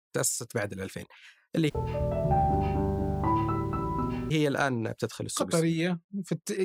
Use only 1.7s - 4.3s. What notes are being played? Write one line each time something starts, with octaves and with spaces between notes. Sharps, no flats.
E1 A4
D5
E1
E5
D2
G5
G2
G2
D3
A2 B5
G3 E6
A1 E6
B2 E6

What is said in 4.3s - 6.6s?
هي الآن بتدخل السوق. قطرية في